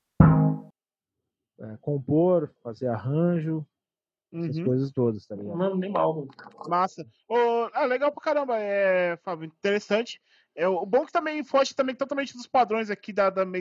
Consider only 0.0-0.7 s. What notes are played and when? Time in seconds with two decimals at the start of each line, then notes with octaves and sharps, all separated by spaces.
0.20 D#3
0.23 G#3
0.27 C4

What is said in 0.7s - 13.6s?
é, compor, fazer arranjo, uhum. essas coisas todas, tá ligado? Não, nem mal. Massa. Oh, ah, legal pra caramba, é, Fábio, interessante. É, o bom que também foge também totalmente dos padrões aqui da, da,